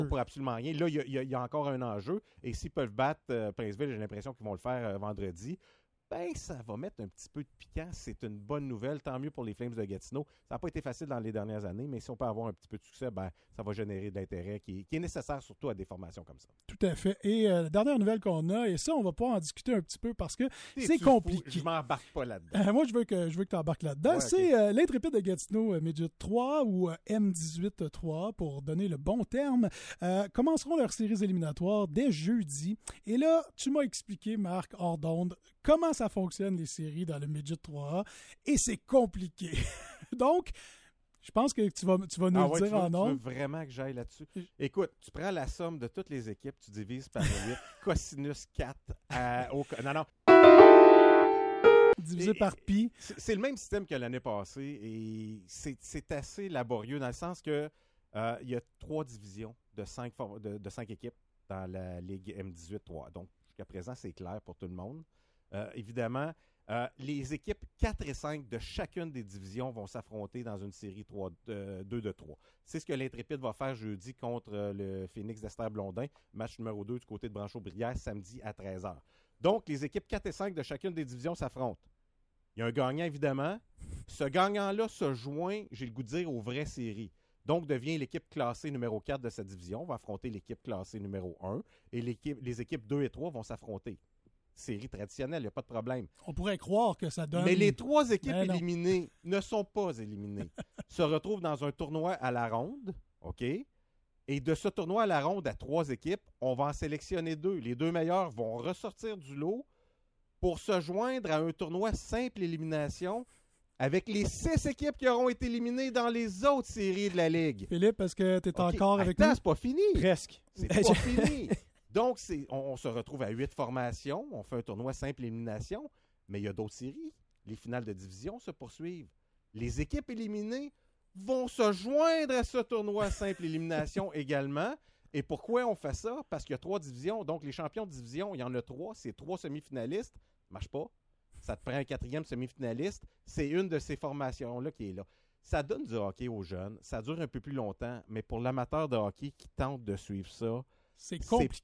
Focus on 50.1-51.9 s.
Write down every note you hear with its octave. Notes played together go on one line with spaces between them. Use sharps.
E4 F#4
D#4 F4
G4 A4
G#4 A#4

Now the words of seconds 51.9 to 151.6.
Divisé Et- par pi. C'est le même système que l'année passée et c'est assez laborieux dans le sens que euh, il y a trois divisions de cinq, de cinq équipes dans la Ligue M18-3. Donc, jusqu'à présent, c'est clair pour tout le monde. Euh, évidemment, euh, les équipes 4 et 5 de chacune des divisions vont s'affronter dans une série 3, euh, 2 de 3. C'est ce que l'Intrépide va faire jeudi contre euh, le Phoenix d'Esther Blondin, match numéro 2 du côté de Branchot-Brière, samedi à 13h. Donc, les équipes 4 et 5 de chacune des divisions s'affrontent. Il y a un gagnant, évidemment. Ce gagnant-là se joint, j'ai le goût de dire, aux vraies séries. Donc, devient l'équipe classée numéro 4 de cette division, va affronter l'équipe classée numéro 1, et les équipes 2 et 3 vont s'affronter. Série traditionnelle, il n'y a pas de problème. On pourrait croire que ça donne. Mais les trois équipes Ben éliminées ne sont pas éliminées. se retrouvent dans un tournoi à la ronde, OK? Et de ce tournoi à la ronde à trois équipes, on va en sélectionner deux. Les deux meilleurs vont ressortir du lot pour se joindre à un tournoi simple élimination avec les six équipes qui auront été éliminées dans les autres séries de la Ligue. Philippe, est-ce que tu es encore avec attends, nous? c'est pas fini. Presque. C'est pas fini. Donc, on se retrouve à huit formations. On fait un tournoi simple élimination. Mais il y a d'autres séries. Les finales de division se poursuivent. Les équipes éliminées vont se joindre à ce tournoi simple élimination également. Et pourquoi on fait ça? Parce qu'il y a trois divisions. Donc, les champions de division, il y en a trois. C'est trois semi-finalistes. Marche pas. Ça te prend un quatrième semi-finaliste. C'est une de ces formations-là qui est là. Ça donne du hockey aux jeunes. Ça dure un peu plus longtemps. Mais pour l'amateur de hockey qui tente de suivre ça, C'est compliqué.